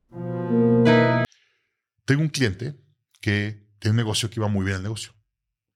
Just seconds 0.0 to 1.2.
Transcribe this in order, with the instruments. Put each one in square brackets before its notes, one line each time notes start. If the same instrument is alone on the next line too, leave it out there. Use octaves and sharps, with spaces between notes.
[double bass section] B2 F3
[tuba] A#3
[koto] D#4 E4 B4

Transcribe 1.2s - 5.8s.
Tengo un cliente que tiene un negocio que iba muy bien el negocio.